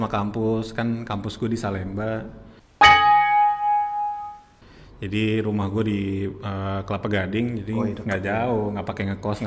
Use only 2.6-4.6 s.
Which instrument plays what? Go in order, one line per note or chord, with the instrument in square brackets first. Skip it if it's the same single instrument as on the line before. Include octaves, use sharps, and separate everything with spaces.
[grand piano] G#5 D#6 G#6 A#6 C#7 F#7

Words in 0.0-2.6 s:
kampus kan kampus gue di Salemba.